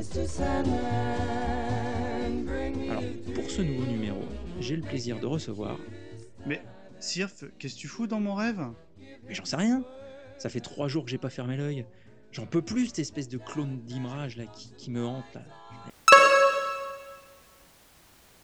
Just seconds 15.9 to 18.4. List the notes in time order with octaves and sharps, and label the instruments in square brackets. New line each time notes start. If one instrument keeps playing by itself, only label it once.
[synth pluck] C#5 E6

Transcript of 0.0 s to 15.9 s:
Alors, pour ce nouveau numéro, j'ai le plaisir de recevoir, Mais, Sirf, qu'est-ce que tu fous dans mon rêve? Mais j'en sais rien, ça fait trois jours que j'ai pas fermé l'œil, j'en peux plus cette espèce de clone d'Imrage là qui, qui me hante là, j'en